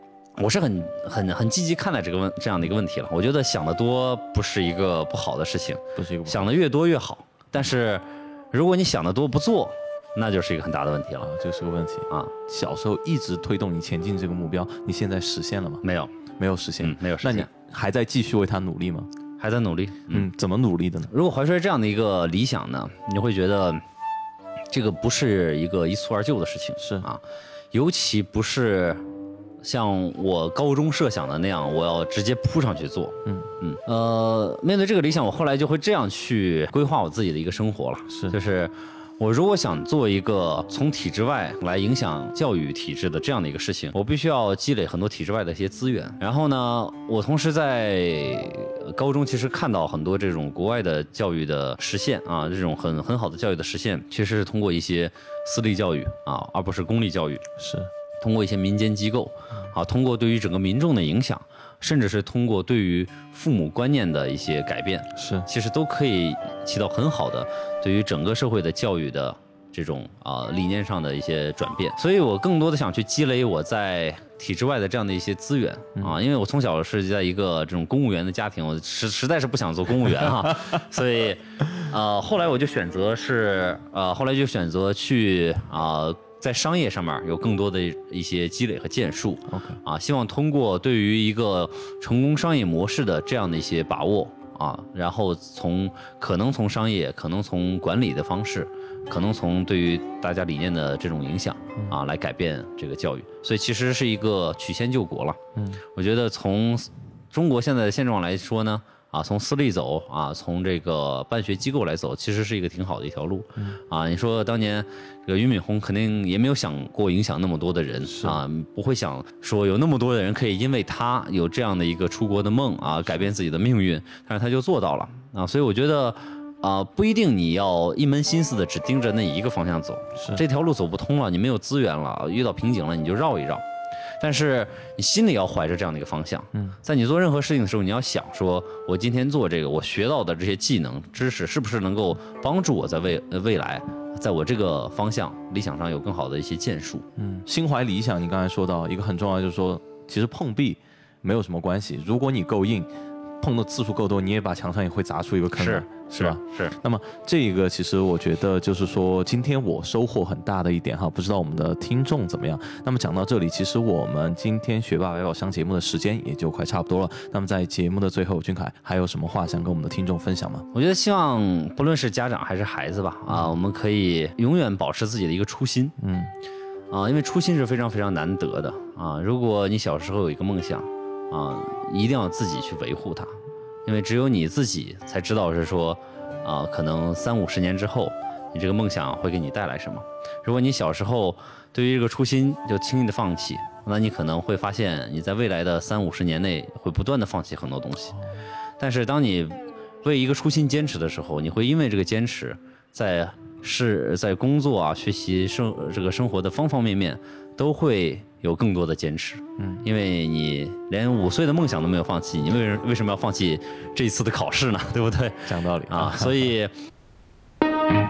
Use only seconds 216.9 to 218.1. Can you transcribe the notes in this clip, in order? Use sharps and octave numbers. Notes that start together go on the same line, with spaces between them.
D#4
E2 G#2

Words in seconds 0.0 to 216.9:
我是很很很积极看待这个问这样的一个问题了。我觉得想得多不是一个不好的事情，不是一个不想的越多越好。但是如果你想得多不做，那就是一个很大的问题了啊，这是个问题。啊。小时候一直推动你前进这个目标，你现在实现了吗？没有，没有实现，嗯没有实那你还在继续为他努力吗？还在努力。嗯，嗯，怎么努力的呢？如果怀揣这样的一个理想呢，你会觉得这个不是一个一蹴而就的事情，是啊，尤其不是像我高中设想的那样，我要直接扑上去做。嗯嗯，呃，面对这个理想，我后来就会这样去规划我自己的一个生活了，是就是。我如果想做一个从体制外来影响教育体制的这样的一个事情，我必须要积累很多体制外的一些资源。然后呢，我同时在高中其实看到很多这种国外的教育的实现啊，这种很很好的教育的实现，其实是通过一些私立教育啊，而不是公立教育。是通过一些民间机构，啊，通过对于整个民众的影响，甚至是通过对于父母观念的一些改变，是其实都可以起到很好的对于整个社会的教育的这种啊、理念上的一些转变。所以我更多的想去积累我在体制外的这样的一些资源啊，因为我从小是在一个这种公务员的家庭，我实实在是不想做公务员哈、所以呃，后来我就选择是呃，后来就选择去啊。在商业上面有更多的一些积累和建树 OK 啊，希望通过对于一个 成功商业模式的这样的一些把握啊，然后从可能从商业，可能从管理的方式，可能从对于大家理念的这种影响啊，来改变这个教育。所以其实是一个曲线救国了。嗯，我觉得从中国现在的现状来说呢，啊，从私立走啊，从这个办学机构来走，其实是一个挺好的一条路。啊，你说当年这个俞敏洪肯定也没有想过影响那么多的人啊，不会想说有那么多的人可以因为他有这样的一个出国的梦啊，改变自己的命运，但是他就做到了啊，所以我觉得。啊、不一定你要一门心思的只盯着那一个方向走，这条路走不通了，你没有资源了，遇到瓶颈了，你就绕一绕。但是你心里要怀着这样的一个方向，嗯，在你做任何事情的时候，你要想说，我今天做这个，我学到的这些技能、知识，是不是能够帮助我在未呃未来，在我这个方向理想上有更好的一些建树？嗯，心怀理想，你刚才说到一个很重要，就是说，其实碰壁没有什么关系，如果你够硬，碰的次数够多，你也把墙上也会砸出一个坑来，是吧？？是，那么这个其实我觉得就是说，今天我收获很大的一点哈，不知道我们的听众怎么样。那么讲到这里，其实我们今天学霸百宝箱节目的时间也就快差不多了。那么在节目的最后，俊凯还有什么话想跟我们的听众分享吗？我觉得希望不论是家长还是孩子吧，啊，我们可以永远保持自己的一个初心，嗯，啊，因为初心是非常非常难得的啊。如果你小时候有一个梦想啊，一定要自己去维护它，因为只有你自己才知道是说，啊，可能三五十年之后，你这个梦想会给你带来什么。如果你小时候对于这个初心就轻易的放弃，那你可能会发现你在未来的三五十年内会不断的放弃很多东西。但是当你为一个初心坚持的时候，你会因为这个坚持，在是在工作啊、学习生这个生活的方方面面都会有更多的坚持。嗯，因为你连五岁的梦想都没有放弃，你为为什么要放弃这一次的考试呢？对不对？讲道理啊， 所以。